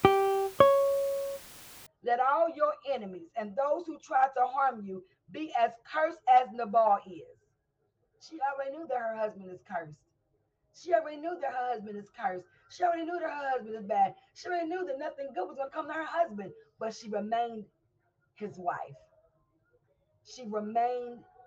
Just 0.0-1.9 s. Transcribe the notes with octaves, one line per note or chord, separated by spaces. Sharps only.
G4
C#5